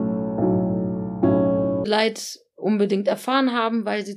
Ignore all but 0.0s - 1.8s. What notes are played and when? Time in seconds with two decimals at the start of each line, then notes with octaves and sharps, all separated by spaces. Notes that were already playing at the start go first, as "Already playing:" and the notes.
Already playing: B1 A2 F#3 A3 C#4
0.38 B1 A2 F#3
1.22 B1 A2 F#3 C#4 E4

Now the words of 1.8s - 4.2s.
Leid unbedingt erfahren haben, weil sie